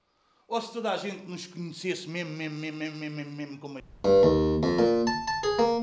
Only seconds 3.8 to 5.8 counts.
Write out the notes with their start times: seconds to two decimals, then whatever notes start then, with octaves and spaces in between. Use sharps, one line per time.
4.05 G2
4.23 D#2
4.63 F2
4.79 A#2
5.07 A5
5.28 A5
5.43 G#4
5.59 A#3